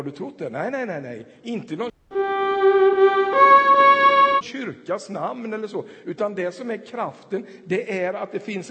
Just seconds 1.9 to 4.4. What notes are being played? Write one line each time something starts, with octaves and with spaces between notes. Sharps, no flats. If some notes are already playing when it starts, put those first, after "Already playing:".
G4
G4
C#5
C#5